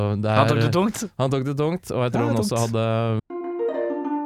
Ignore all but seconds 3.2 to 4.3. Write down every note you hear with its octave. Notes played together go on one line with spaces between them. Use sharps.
F4
F4
A#4
D#5
F4 D5
D4
D4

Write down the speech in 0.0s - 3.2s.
det er, Han tok det tungt. Han tok det tungt, og jeg tror han tungt. også hadde